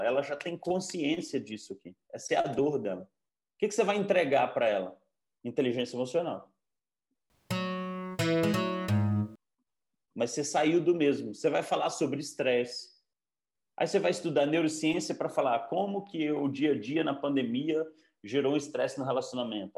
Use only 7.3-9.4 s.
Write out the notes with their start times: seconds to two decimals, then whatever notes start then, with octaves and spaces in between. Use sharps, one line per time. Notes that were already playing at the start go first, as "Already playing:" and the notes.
7.51 F#3
8.19 E3
8.43 G#3
8.54 F#3
8.88 G#2